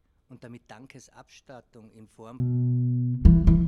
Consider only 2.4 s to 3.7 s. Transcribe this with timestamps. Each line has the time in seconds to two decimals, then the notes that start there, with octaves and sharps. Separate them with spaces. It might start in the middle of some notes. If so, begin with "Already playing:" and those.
Already playing: B2
3.25 E3
3.47 E3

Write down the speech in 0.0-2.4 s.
und damit Dankesabstattung in Form